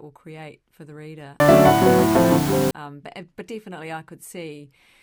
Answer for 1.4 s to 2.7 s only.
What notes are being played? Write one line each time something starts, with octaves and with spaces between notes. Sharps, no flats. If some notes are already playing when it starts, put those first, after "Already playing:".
Already playing: D3 D5
F#3 A3 C#4 E5
A2 F#5
F#3 B3
A2
F3 A3 C4
D3
G3 C4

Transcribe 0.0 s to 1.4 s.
will create for the reader.